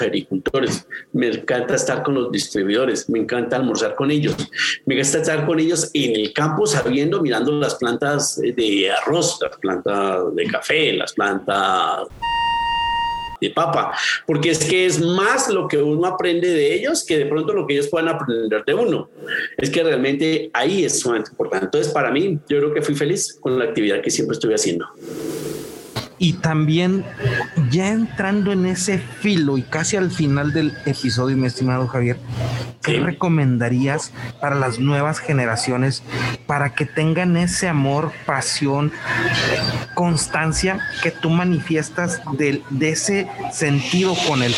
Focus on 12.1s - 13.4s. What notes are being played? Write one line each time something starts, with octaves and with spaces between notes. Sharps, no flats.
A#5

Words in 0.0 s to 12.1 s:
agricultores, me encanta estar con los distribuidores, me encanta almorzar con ellos, me encanta estar con ellos en el campo sabiendo, mirando las plantas de arroz, las plantas de café, las plantas